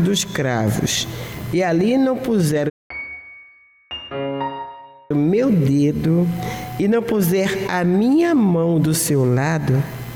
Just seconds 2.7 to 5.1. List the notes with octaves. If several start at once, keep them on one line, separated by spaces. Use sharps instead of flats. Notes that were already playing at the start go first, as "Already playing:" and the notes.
C#7
F7
C#3
A#5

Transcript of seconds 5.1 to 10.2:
o meu dedo, e não puser a minha mão do seu lado,